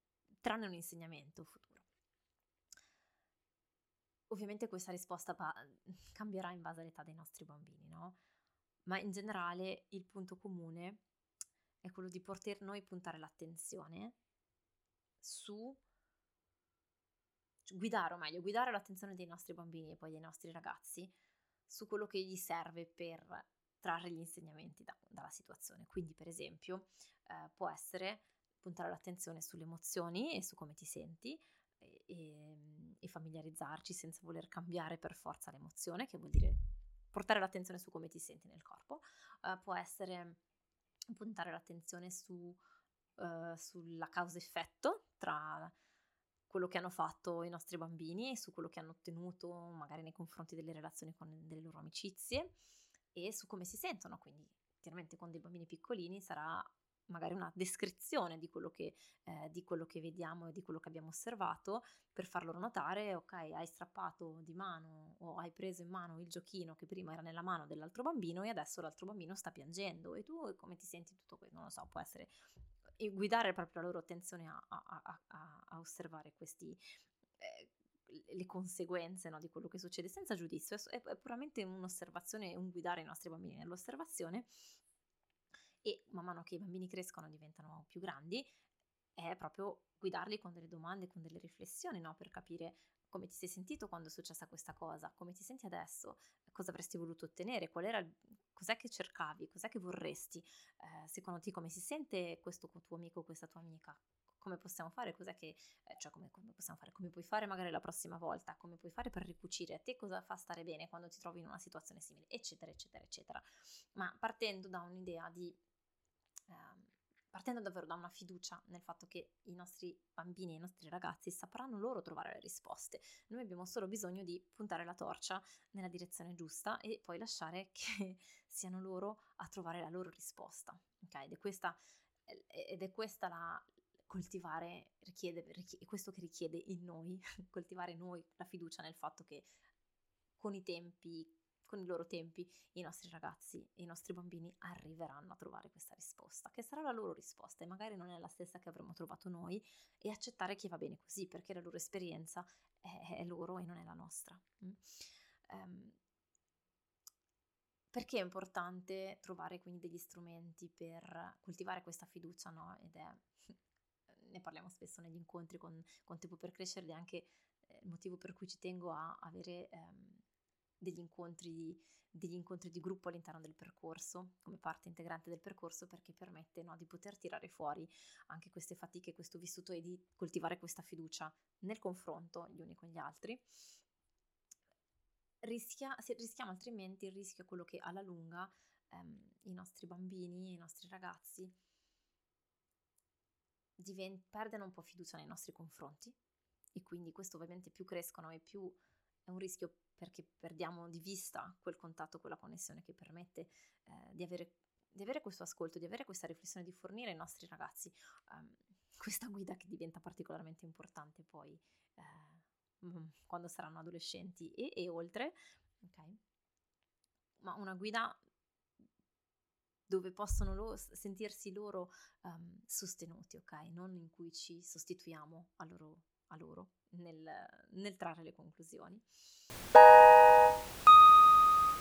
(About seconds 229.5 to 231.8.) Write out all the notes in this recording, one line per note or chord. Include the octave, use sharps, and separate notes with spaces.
B4 D#5 G#5 A#5
D#6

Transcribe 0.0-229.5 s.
trarne un insegnamento futuro. Ovviamente questa risposta pa- cambierà in base all'età dei nostri bambini, no? Ma in generale il punto comune è quello di poter noi puntare l'attenzione su guidare, o meglio, guidare l'attenzione dei nostri bambini e poi dei nostri ragazzi su quello che gli serve per trarre gli insegnamenti da, dalla situazione. Quindi, per esempio, eh, può essere puntare l'attenzione sulle emozioni e su come ti senti e, e, e familiarizzarci senza voler cambiare per forza l'emozione, che vuol dire portare l'attenzione su come ti senti nel corpo. Uh, può essere puntare l'attenzione su uh, sulla causa-effetto tra quello che hanno fatto i nostri bambini e su quello che hanno ottenuto magari nei confronti delle relazioni con delle loro amicizie e su come si sentono. Quindi chiaramente con dei bambini piccolini sarà magari una descrizione di quello, che, eh, di quello che vediamo e di quello che abbiamo osservato per far loro notare, ok, hai strappato di mano o hai preso in mano il giochino che prima era nella mano dell'altro bambino e adesso l'altro bambino sta piangendo e tu come ti senti tutto questo? Non lo so, può essere guidare proprio la loro attenzione a, a, a, a osservare questi... Eh, le conseguenze no, di quello che succede senza giudizio, è, è puramente un'osservazione, un guidare i nostri bambini nell'osservazione e man mano che i bambini crescono diventano più grandi è proprio guidarli con delle domande, con delle riflessioni, no? per capire come ti sei sentito quando è successa questa cosa, come ti senti adesso, cosa avresti voluto ottenere, qual era, cos'è che cercavi, cos'è che vorresti, eh, secondo te come si sente questo tuo amico questa tua amica, come possiamo fare, cos'è che, eh, cioè come, come, possiamo fare, come puoi fare magari la prossima volta, come puoi fare per ricucire? A te cosa fa stare bene quando ti trovi in una situazione simile, eccetera, eccetera, eccetera. Ma partendo da un'idea di Ehm, partendo davvero da una fiducia nel fatto che i nostri bambini e i nostri ragazzi sapranno loro trovare le risposte. Noi abbiamo solo bisogno di puntare la torcia nella direzione giusta e poi lasciare che siano loro a trovare la loro risposta. Ok? Ed è questa, ed è questa la coltivare, richiede, richiede, questo che richiede in noi, coltivare noi la fiducia nel fatto che con i tempi, con i loro tempi i nostri ragazzi e i nostri bambini arriveranno a trovare questa risposta, che sarà la loro risposta e magari non è la stessa che avremmo trovato noi e accettare che va bene così perché la loro esperienza è, è loro e non è la nostra. Mm? Um, perché è importante trovare quindi degli strumenti per coltivare questa fiducia, no? Ed è, ne parliamo spesso negli incontri con, con Tempo per Crescere ed è anche eh, il motivo per cui ci tengo a avere ehm, degli incontri, degli incontri di gruppo all'interno del percorso, come parte integrante del percorso, perché permette no, di poter tirare fuori anche queste fatiche, questo vissuto e di coltivare questa fiducia nel confronto gli uni con gli altri. Rischia, rischiamo altrimenti il rischio è quello che alla lunga ehm, i nostri bambini, i nostri ragazzi divent- perdono un po' fiducia nei nostri confronti e quindi questo ovviamente più crescono e più è un rischio perché perdiamo di vista quel contatto, quella connessione che permette eh, di avere di avere questo ascolto, di avere questa riflessione, di fornire ai nostri ragazzi um, questa guida che diventa particolarmente importante poi eh, mm, quando saranno adolescenti e, e oltre, ok? Ma una guida dove possono lo, sentirsi loro um, sostenuti, ok? Non in cui ci sostituiamo a loro, a loro nel, nel, trarre le conclusioni.